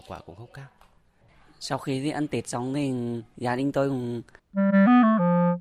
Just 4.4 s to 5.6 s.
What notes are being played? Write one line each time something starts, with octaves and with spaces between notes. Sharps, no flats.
G3
G3
B3
A3
F3